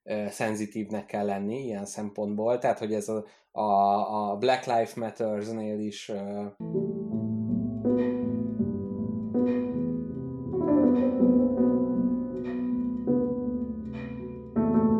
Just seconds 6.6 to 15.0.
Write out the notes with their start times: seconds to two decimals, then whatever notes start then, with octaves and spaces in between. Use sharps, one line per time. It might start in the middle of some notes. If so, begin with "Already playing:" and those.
Already playing: E3 A3
6.74 G3
7.11 A2
7.49 B1
7.85 F#3 B3
8.22 A1
8.59 G2
8.97 A1
9.34 F#3 B3
9.71 E2
10.09 C3
10.45 E2
10.53 F#4
10.61 E4
10.68 D4
10.76 C4
10.83 G3 B3
11.01 C4
11.20 B1 B3
11.38 C4
11.57 B2 B3
11.95 B1
12.32 F#3
12.70 D2
13.07 D3 B3
13.44 D2
13.82 C3
14.19 F#3
14.55 E2 A3
14.74 A3